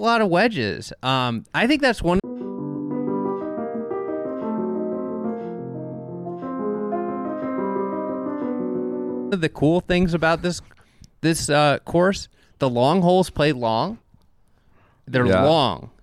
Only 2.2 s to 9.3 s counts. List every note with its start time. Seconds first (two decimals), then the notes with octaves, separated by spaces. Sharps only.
2.24 B3
2.40 G3
2.58 D3
2.75 D3
2.91 B3
3.07 G3
3.25 G4
3.41 D#4
3.57 A#3
3.75 A#3
3.91 G4
4.08 D#4
4.25 C4
4.41 A3
4.57 F#3
4.75 D#4
4.92 C4
5.08 A3
5.24 A#3
5.41 F3
5.58 C3
5.75 D#4
5.92 A#3
6.08 F3
6.25 F4
6.42 C4
6.59 G#3
6.75 G#3
6.92 F4
7.08 C4
7.25 D#4
7.42 C4
7.58 G3
7.76 G3
7.92 D#4
8.08 C4
8.26 D4
8.41 B3
8.59 F#3
8.75 F#3
8.92 D4
9.09 B3